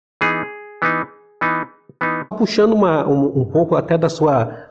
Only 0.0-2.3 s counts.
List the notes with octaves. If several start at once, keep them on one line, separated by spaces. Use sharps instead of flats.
E3 B3 D#4 G#4
E3 B3 D#4
E3 B3 D#4
E3 B3 D#4